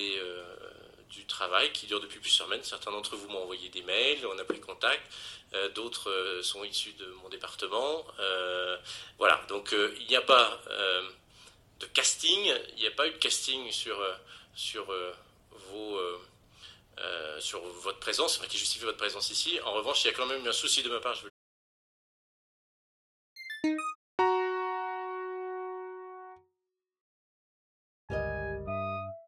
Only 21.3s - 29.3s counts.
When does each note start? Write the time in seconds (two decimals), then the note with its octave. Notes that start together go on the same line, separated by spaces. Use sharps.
23.36 C7
23.50 A6
23.64 D#4
23.78 D#6
24.19 F#4 A#5
28.10 G1 C#2 G3 G4 A#4 D#5 G#5
28.67 G2 E5 D#6